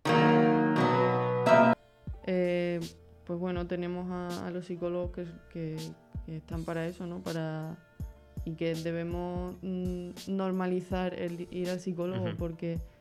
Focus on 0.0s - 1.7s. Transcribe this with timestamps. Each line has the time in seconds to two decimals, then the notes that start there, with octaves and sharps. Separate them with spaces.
0.05 D#3 F#3 A#3
0.76 B2 F#3 B3
1.46 B2 A#3 E5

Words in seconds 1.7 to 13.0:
eh, pues bueno, tenemos a, a los psicólogos que, que- que están para eso, ¿no? Para, y que debemos mm, normalizar el ir al psicólogo porque